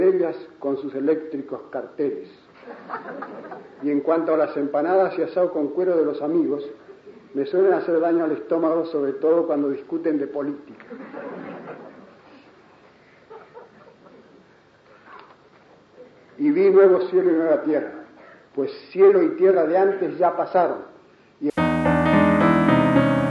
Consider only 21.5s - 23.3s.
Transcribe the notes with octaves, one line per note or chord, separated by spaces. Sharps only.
E2 D#4
E2 D4
D#4
G#3 D4
E2 E4
C3 D#4
C3 C#4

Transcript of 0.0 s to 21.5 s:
de ellas con sus eléctricos carteles. Y en cuanto a las empanadas y asado con cuero de los amigos, me suelen hacer daño al estómago, sobre todo cuando discuten de política. Y vi nuevo cielo y nueva tierra, pues cielo y tierra de antes ya pasaron, y